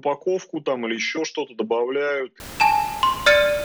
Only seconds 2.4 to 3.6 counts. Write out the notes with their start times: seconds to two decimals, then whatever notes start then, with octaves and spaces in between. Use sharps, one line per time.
2.60 G#5 A5 E7
3.03 C6
3.26 D5 F6 A6 C#7 D#7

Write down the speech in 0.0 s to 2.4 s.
упаковку там или еще что-то добавляют